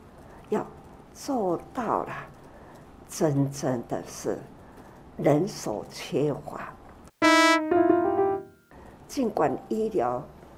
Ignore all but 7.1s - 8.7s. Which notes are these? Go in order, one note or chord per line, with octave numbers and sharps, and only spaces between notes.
D#4 E4
F4
E4
F4
G4
G4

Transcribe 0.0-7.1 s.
要做到了，真正的是人手缺乏，